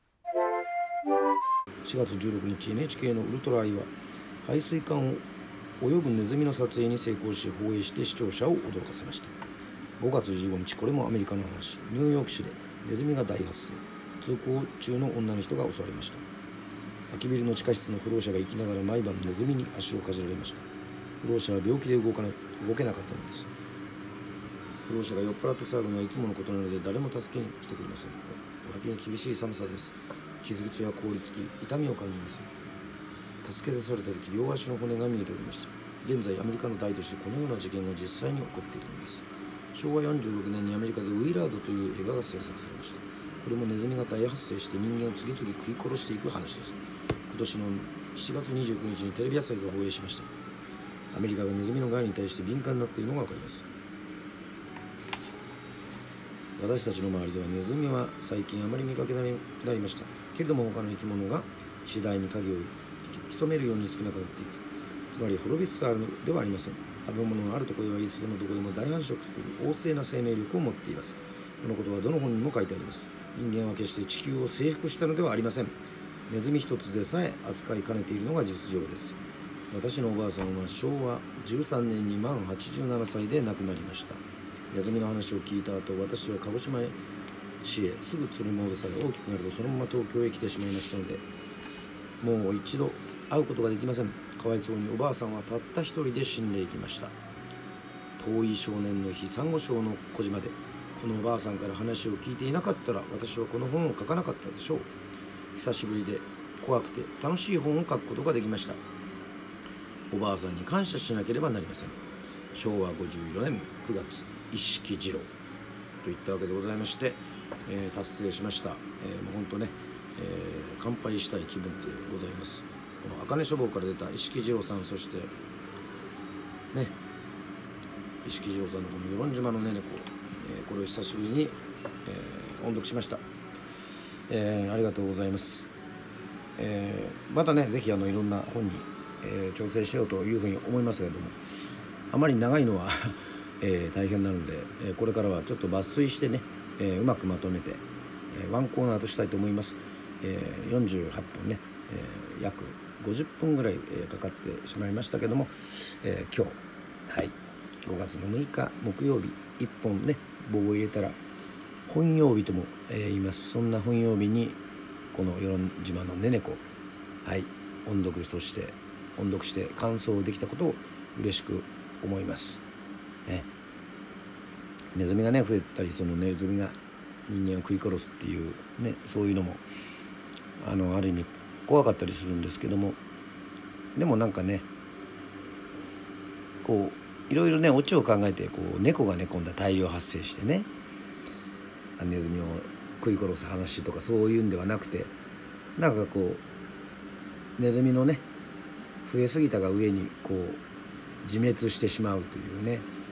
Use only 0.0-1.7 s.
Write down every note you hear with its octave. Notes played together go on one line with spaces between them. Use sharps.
F5
F4 A4 C5 E5
F5
D4 G4 B4 G5
B5
C6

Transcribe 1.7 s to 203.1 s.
4月16日 NHK のウルトラアイは 排水管を泳ぐネズミの撮影に成功し放映して視聴者を驚かせました。5月15日これもアメリカの話。ニューヨーク市でネズミが大発生。通行中の女の人が襲われました。空きビルの地下室の不老者が生きながら毎晩ネズミに足をかじられました。不老者は病気で動かな動けなかったのです。不老者が酔っ払って騒ぐのはいつものことなので誰も助けに来てくれません。脇に厳しい寒さです。傷口は凍りつき痛みを感じません。助け出された時両足の骨が見えておりました。現在アメリカの大都市このような事件が実際に起こっているのです。昭和46年にアメリカでウィラードという映画が制作されました。これもネズミが大発生して人間を次々食い殺していく話です。今年の 7月29日にテレビ朝日が放映しました。アメリカがネズミの害に対して敏感になっているのが分かります。私たちの周りではネズミは最近あまり見かけなくなりました。けれども他の生き物が次第に影を潜めるように少なくなっていく。つまり滅びつつあるのではありません。食べ物があるところではいつでもどこでも大繁殖する旺盛な生命力を持っています。このことはどの本にも書いてあります。人間は決して地球を征服したのではありません。ネズミ一つでさえ扱いかねているのが実情です。私のおばあさんは昭和13年に満87歳で亡くなりました。ネズミの話を聞いた後私は鹿児島市へすぐ連れ戻され大きくなるとそのまま東京へ来てしまいましたのでもう一度会うことができません。かわいそうにおばあさんはたった一人で死んでいきました。遠い少年の日サンゴ礁の小島でこのおばあさんから話を聞いていなかったら私はこの本を書かなかったでしょう。久しぶりで怖くて楽しい本を書くことができました。おばあさんに感謝しなければなりません。昭和54年9月一色二郎。といったわけでございまして、えー、達成しました、えー、もう本当ね、えー、乾杯したい気分でございます。この茜書房から出た一色二郎さんそしてね一色二郎さんのこの与論島のねねこ、えー、これを久しぶりに、えー、音読しましたえー、ありがとうございます。えー、またね、ぜひあのいろんな本に、えー、調整しようというふうに思いますけれども、あまり長いのはえー、大変なので、えこれからはちょっと抜粋してね、えうまくまとめて、えワンコーナーとしたいと思います。え 48分ね、え約 50分ぐらい、えかかってしまいましたけども、え今日、はい、5月の6日木曜日 1本ね 棒を入れたら本曜日とも、えー、言いますそんな本曜日にこの与論島のねねこはい音読そして音読して感想できたことを嬉しく思います。ね、ネズミがね増えたりそのネズミが人間を食い殺すっていうねそういうのもあのある意味怖かったりするんですけども。でもなんかねこういろいろねオチを考えてこう猫がね今度は大量発生してねネズミを食い殺す話とかそういうんではなくてなんかこうネズミのね増えすぎたが上にこう自滅してしまうというね